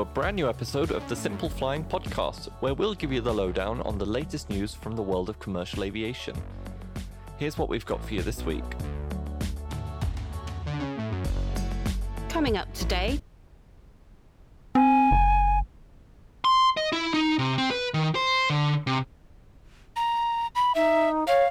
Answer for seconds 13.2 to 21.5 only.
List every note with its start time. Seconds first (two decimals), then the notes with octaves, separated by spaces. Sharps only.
14.75 C4 G#5
15.11 F#1
16.45 C6
16.77 D#5
16.92 E4
17.14 D#4
17.39 C3
17.58 C4
17.71 B4
17.94 D#3
18.15 C5
18.50 D3
18.87 C3
19.96 A#5
20.55 B5
20.75 D#4 E5
21.27 C#5 F5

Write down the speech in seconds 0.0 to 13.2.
brand new episode of the Simple Flying Podcast, where we'll give you the lowdown on the latest news from the world of commercial aviation. Here's what we've got for you this week. Coming up today,